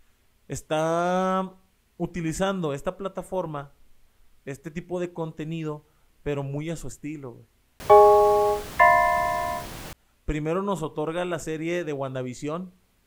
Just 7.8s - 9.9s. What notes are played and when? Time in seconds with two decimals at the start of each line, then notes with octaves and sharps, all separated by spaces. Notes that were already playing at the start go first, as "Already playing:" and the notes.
7.90 G#4 D#5 G#5 C#6
8.79 D#5 F5 B5 C6 A6 C7